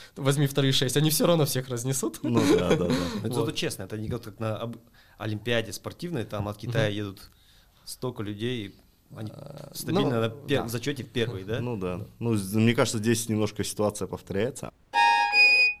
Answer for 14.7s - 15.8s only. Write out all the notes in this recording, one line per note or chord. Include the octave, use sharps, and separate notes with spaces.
G#5 A#5
D#7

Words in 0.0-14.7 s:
возьми вторые 6, они все равно всех разнесут. Ну да, да, да. Это честно, это не как на Олимпиаде спортивной, там от Китая едут столько людей, они стабильно ну, пер- да. в зачете первый, да? Ну да. Ну, мне кажется, здесь немножко ситуация повторяется.